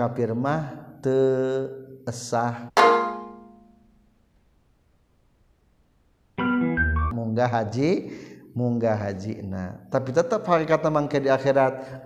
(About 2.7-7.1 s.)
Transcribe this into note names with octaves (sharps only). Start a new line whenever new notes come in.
G#3 A#3 F4
G3 B3 B5 F6
E3
D#2 G6
C#6 D6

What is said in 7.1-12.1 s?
munggah haji munggah haji nah tapi tetap hari kata mangke di akhirat